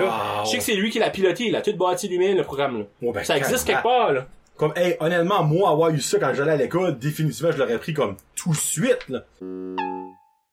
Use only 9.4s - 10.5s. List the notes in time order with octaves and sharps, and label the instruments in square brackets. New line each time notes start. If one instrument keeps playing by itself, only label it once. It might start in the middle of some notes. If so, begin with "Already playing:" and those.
[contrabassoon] F#2
[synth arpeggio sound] G#5 A5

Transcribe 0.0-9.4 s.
Wow. Je sais que c'est lui qui l'a piloté. Il a tout bâti lui-même, le programme, là. Ouais, ben, ça existe quelque part, là. Comme, hey, honnêtement, moi, avoir eu ça quand j'allais à l'école, définitivement, je l'aurais pris comme tout de suite, là.